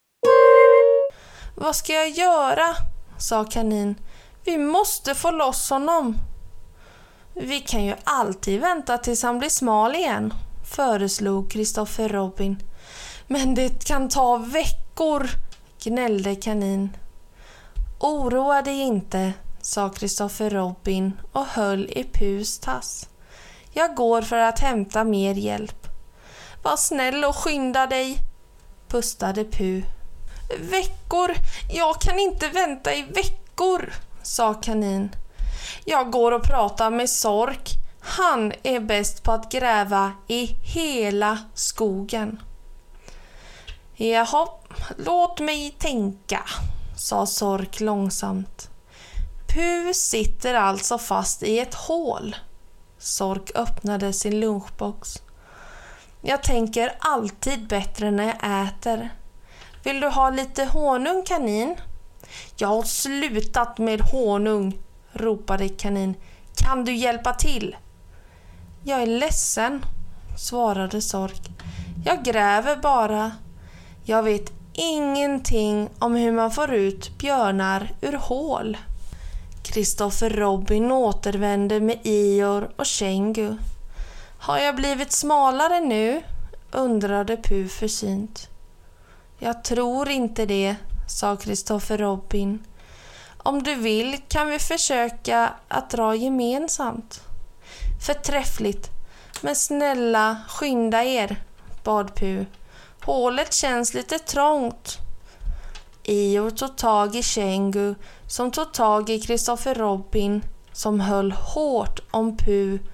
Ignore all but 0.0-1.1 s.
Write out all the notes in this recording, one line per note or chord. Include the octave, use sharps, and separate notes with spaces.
A#4 C5 C#5